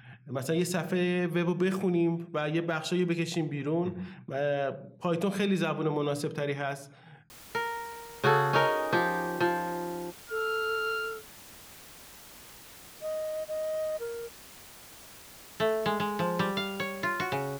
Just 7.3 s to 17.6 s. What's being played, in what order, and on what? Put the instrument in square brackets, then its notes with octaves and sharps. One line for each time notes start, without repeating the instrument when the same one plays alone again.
[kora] A#4
C#3 F#4 G#4 A4
C#4 D#4 A#4
F3 G4
F3
[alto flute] A4 [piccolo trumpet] F6
[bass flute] D#5
D#5
A#4
[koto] A3
G#3
G#3
F3
G3
F5
C#5
F4
F#4
C#3